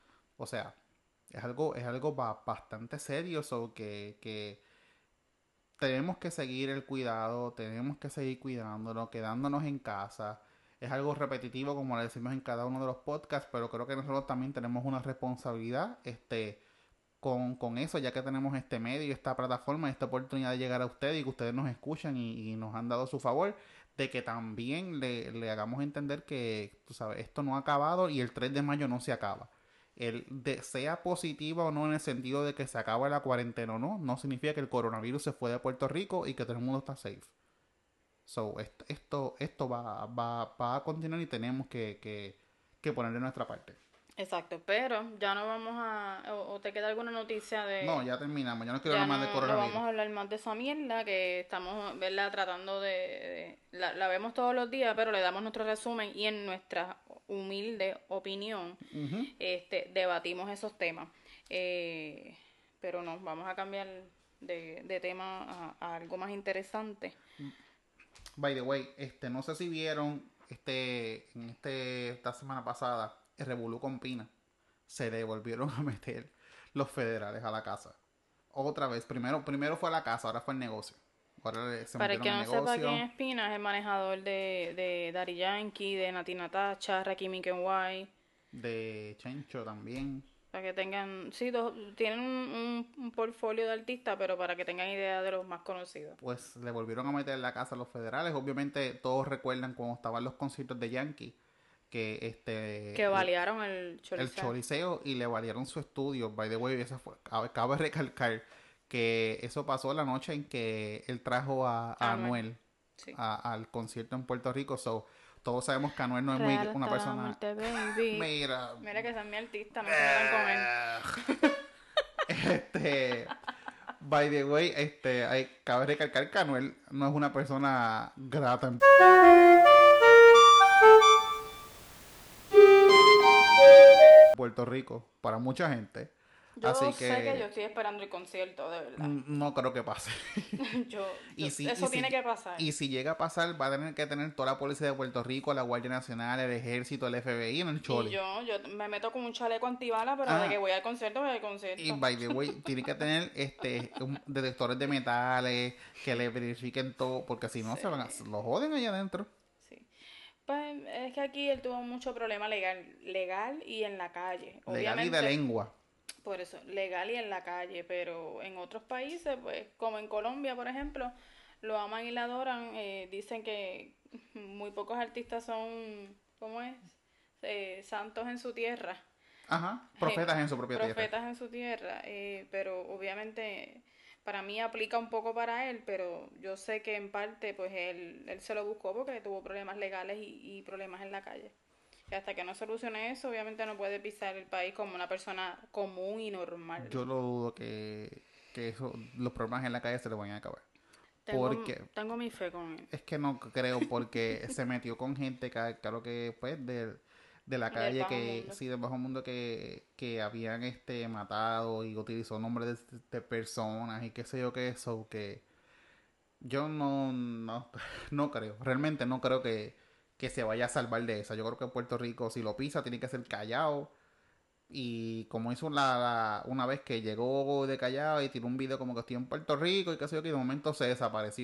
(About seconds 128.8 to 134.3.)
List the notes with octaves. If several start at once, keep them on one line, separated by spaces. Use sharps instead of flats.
C#5
F#4
F4
D5
A#4
D6
G5
A4
D6
G4 G#4
C6
G5 A#5
C#5
D#5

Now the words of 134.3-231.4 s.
Puerto Rico para mucha gente. Yo Así sé que... yo estoy esperando el concierto, de verdad. mm, no creo que pase. Yo, Y yo- si- eso y tiene si- que pasar. Y si llega a pasar, va a tener que tener toda la policía de Puerto Rico, la Guardia Nacional, el Ejército, el FBI en el Y choli. yo, yo me meto con un chaleco antibala, pero Ah. de que voy al concierto, voy al concierto. Y by the way, tiene que tener este un- detectores de metales que le verifiquen todo, porque si no se van a, lo joden allá adentro. Sí. Pues es que aquí él tuvo mucho problema legal, legal y en la calle. Legal y de lengua. Por eso, legal y en la calle, pero en otros países, pues como en Colombia, por ejemplo, lo aman y lo adoran. eh, dicen que muy pocos artistas son, ¿cómo es? Eh, santos en su tierra. Ajá, profetas Eh, en su propia tierra. Profetas en su tierra, eh, pero obviamente para mí aplica un poco para él, pero yo sé que en parte pues él, él se lo buscó porque tuvo problemas legales y, y problemas en la calle. Y hasta que no solucione eso, obviamente no puede pisar el país como una persona común y normal. Yo lo dudo que, que eso, los problemas en la calle se le vayan a acabar. tengo, Porque tengo mi fe con él. es que no creo, porque se metió con gente, que, claro que pues, de, de la calle, que mundo. sí, del bajo mundo, que, que habían este matado y utilizó nombres de, de personas y qué sé yo qué eso, que yo no, no, no creo, realmente no creo que, que se vaya a salvar de esa. Yo creo que Puerto Rico, si lo pisa, tiene que ser callado. Y como hizo la, la- una vez que llegó de Callao y tiró un video como que estoy en Puerto Rico y qué sé yo, que de momento se desapareció